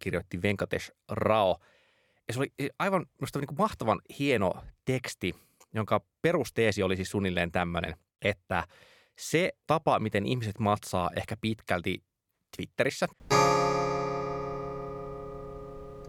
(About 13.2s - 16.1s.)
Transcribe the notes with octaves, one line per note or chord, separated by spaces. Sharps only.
C#3 F3 D4